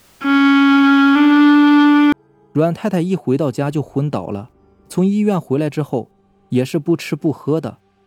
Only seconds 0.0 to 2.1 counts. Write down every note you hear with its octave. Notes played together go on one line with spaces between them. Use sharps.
C#4
D4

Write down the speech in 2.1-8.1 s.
阮太太一回到家就昏倒了，从医院回来之后也是不吃不喝的。